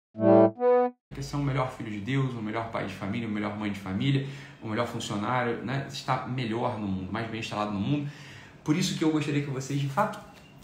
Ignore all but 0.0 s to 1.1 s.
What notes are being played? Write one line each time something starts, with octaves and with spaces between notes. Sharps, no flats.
A2 G3 A3
B3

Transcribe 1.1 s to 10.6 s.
que é ser um melhor filho de Deus, um melhor pai de família, uma melhor mãe de família, um melhor funcionário, né? estar melhor no mundo, mais bem instalado no mundo. Por isso que eu gostaria que vocês, de fato,